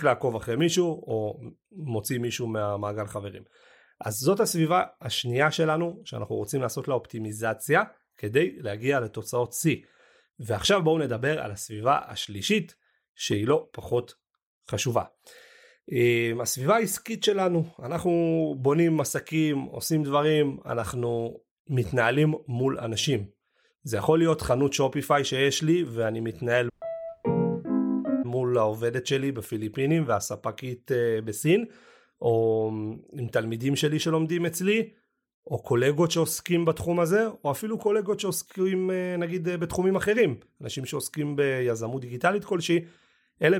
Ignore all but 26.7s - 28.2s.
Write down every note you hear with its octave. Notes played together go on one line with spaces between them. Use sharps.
E5
E2 C#3 F3 A#3 G#4 A#4
G#3 C4 E4
C4 C#4 D#5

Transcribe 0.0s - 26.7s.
לעקוב אחרי מישהו או מוציא מישהו מהמעגל חברים. אז זאת הסביבה השנייה שלנו שאנחנו רוצים לעשות לה אופטימיזציה כדי להגיע לתוצאות C. ועכשיו בואו נדבר על הסביבה השלישית שהיא לא פחות חשובה. אמ, הסביבה העסקית שלנו אנחנו בונים עסקים עושים דברים אנחנו מתנהלים מול אנשים. זה יכול להיות חנות שופיפיי שיש לי ואני מתנהל